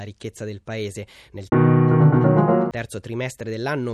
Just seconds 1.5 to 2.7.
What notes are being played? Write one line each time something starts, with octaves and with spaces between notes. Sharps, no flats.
B2 D#3
D#3
D3
B2 D#3
D#3 F#3
F3 G#3
F#3 A#3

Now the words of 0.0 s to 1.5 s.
ricchezza del paese. Nel